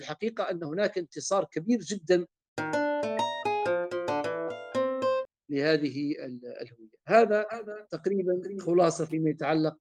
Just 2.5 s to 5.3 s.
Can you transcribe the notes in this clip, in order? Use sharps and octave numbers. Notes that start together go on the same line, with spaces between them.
D#3
D4
A3
A#5
G#4
F3
F3
D3
E3
F5
C4
C5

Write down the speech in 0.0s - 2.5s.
الحقيقة أن هناك انتصار كبير جدا